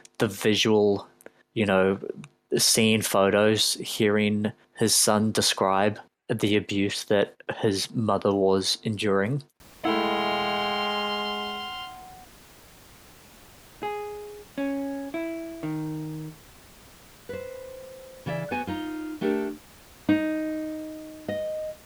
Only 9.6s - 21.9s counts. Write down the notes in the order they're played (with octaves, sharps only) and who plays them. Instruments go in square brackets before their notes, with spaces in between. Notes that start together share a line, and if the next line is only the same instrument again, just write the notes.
[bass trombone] G#3 [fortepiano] A3 E4 [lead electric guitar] F#5 G5 [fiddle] C6 F6
[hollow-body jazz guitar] G#4
C#4
E4
D#3
[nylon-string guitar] B4 C5
C#3 E3 D5 E5
B3 F#4 C5 G#5
D#4 F4
A3 D4 G4 A4 A#4
D#4
D#5